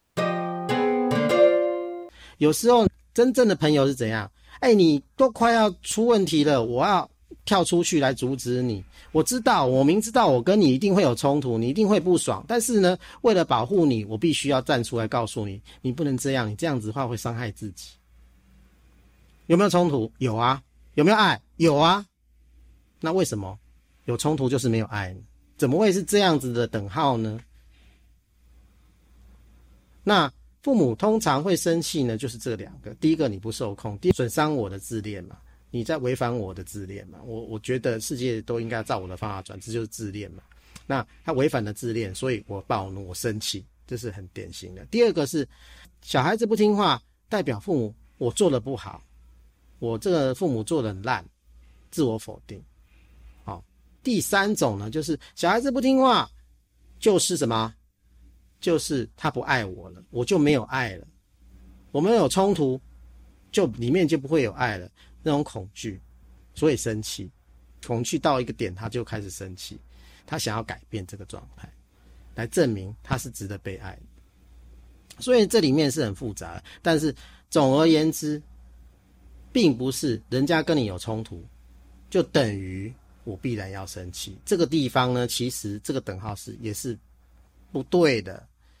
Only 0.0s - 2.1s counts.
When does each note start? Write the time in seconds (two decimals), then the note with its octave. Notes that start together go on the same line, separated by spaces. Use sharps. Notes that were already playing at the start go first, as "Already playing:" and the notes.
0.17 F3 G4 D#5
0.69 B3 C4 G#4
1.11 D3 A#3
1.29 F4 C5 D5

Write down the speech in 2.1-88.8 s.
有时候真正的朋友是怎样？哎，你都快要出问题了，我要。跳出去来阻止你，我知道，我明知道我跟你一定会有冲突，你一定会不爽。但是呢，为了保护你，我必须要站出来告诉你，你不能这样，你这样子的话会伤害自己。有没有冲突？有啊。有没有爱？有啊。那为什么有冲突就是没有爱呢？怎么会是这样子的等号呢？那父母通常会生气呢，就是这两个：第一个你不受控，第二损伤我的自恋嘛。你在违反我的自恋嘛？我我觉得世界都应该照我的方法转，这就是自恋嘛。那他违反了自恋，所以我暴怒，我生气，这是很典型的。第二个是小孩子不听话，代表父母我做的不好，我这个父母做的很烂，自我否定。第三种呢，就是小孩子不听话，就是什么？就是他不爱我了，我就没有爱了。我们有冲突，就里面就不会有爱了。那种恐惧，所以生气，恐惧到一个点，他就开始生气，他想要改变这个状态，来证明他是值得被爱的。所以这里面是很复杂的，但是总而言之，并不是人家跟你有冲突，就等于我必然要生气。这个地方呢，其实这个等号是也是不对的。